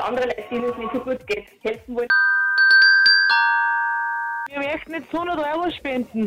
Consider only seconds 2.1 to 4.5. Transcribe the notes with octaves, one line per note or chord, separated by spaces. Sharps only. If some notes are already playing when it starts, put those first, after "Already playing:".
Already playing: B5 D#6 F#6 G6
G6
G6
G#6
G#6
A#5 D6 F#6